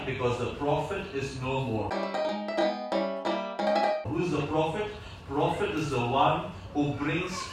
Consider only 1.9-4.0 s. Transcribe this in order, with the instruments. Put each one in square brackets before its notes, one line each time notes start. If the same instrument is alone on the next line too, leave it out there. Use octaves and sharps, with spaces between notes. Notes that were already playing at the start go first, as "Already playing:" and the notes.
[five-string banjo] G3 C#4 E4 G5
E5
D#5 G5
G#3 D#4
E5
G#3 B3 E4 D#5 G5
G3 C#4 E4
G3 A#3 E4
G#3 C#4
D#5 G5
E5 G#5
D#5 G5